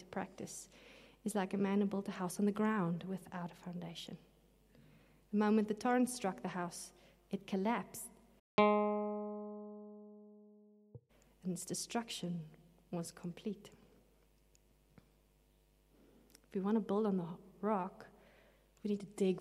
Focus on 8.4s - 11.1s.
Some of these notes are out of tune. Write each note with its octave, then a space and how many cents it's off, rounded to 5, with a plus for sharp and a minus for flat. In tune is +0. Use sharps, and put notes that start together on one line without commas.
G#3 +10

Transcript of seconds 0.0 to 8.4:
practice is like a man who built a house on the ground without a foundation. The moment the torrent struck the house, it collapsed